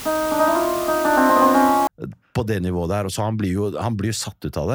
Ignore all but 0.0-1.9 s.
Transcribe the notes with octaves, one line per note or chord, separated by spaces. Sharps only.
D#4
D4
D#4
E4
F4
D#4
D4
C4
C4
B3
C4
C#4